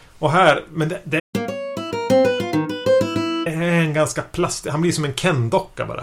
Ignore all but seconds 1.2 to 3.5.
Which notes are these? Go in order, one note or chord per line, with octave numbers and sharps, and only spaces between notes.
A#3
C#5
E4
A#4
C4
B4
F4
D#3
B4
C5
E4
E4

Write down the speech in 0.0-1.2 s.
Och här, men det, det